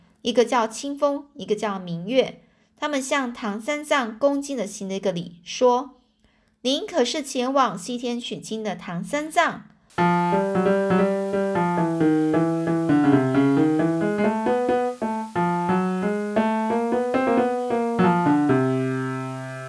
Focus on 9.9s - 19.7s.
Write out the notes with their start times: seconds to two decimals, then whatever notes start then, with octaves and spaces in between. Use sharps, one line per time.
9.98 F3
10.32 G3
10.55 F#3
10.66 G3
10.90 F#3
10.99 G3
11.33 G3
11.55 F3
11.77 E3
12.00 D#3
12.34 E3
12.67 E3
12.89 D3
13.04 C#3
13.12 C3
13.34 C#3
13.57 D#3
13.79 E3
14.01 G#3
14.18 G#3
14.24 A3
14.46 B3
14.69 B3
15.02 A3
15.36 F3
15.69 F#3
16.02 G#3
16.36 A3
16.70 A#3
16.92 B3
17.14 C4
17.27 A#3
17.37 B3
17.70 A#3
17.99 F#3
18.04 F3
18.26 D3
18.49 C3